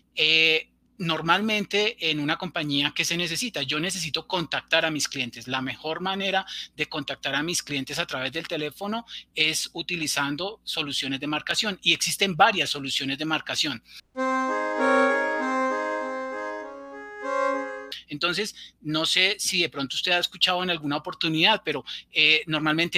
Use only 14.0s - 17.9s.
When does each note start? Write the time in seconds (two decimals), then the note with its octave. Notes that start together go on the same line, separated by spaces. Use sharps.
14.17 C4 C5
14.48 D#4 G#4
14.78 C4 A#4 C#5
15.09 D#4 G#4
15.39 C4 C5
15.71 D#4 G#4
16.01 C4
16.31 D#4 G#4
16.62 C#4
16.92 G#4
17.23 C#4 C5
17.53 G#4